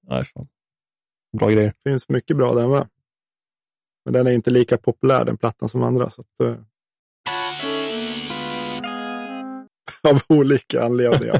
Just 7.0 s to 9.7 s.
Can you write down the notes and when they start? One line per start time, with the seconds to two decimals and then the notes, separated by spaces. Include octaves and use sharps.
7.27 D2 F4 F#4 C#5 F#5 A5 B5
7.60 C#4 D#4 A4 E5
7.93 A#3 B3
8.30 G#3 F4 B4
8.84 G#4 D#5 F5
9.27 C4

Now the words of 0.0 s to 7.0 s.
Nej, fan. Bra grejer. finns mycket bra där med. Men den är inte lika populär den plattan som andra. Så att, eh,